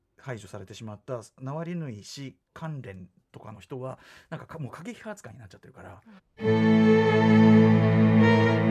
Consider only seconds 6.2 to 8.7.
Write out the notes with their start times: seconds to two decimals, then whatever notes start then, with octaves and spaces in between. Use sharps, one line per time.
6.42 A2 E3 A3 A4
8.20 A#4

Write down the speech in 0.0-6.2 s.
排除されてしまったナワリヌイ氏関連とかの人はなんかかもう過激派扱いになっちゃってるから